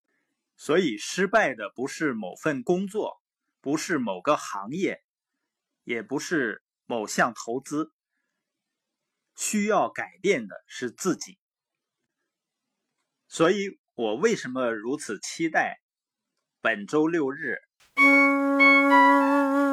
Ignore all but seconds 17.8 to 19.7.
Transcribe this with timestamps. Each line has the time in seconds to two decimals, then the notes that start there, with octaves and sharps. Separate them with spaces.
17.98 C#4 C#6
18.59 C#6
18.90 B5
19.21 A5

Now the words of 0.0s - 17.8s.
所以，失败的不是某份工作，不是某个行业，也不是某项投资。需要改变的是自己，所以我为什么如此期待本周六日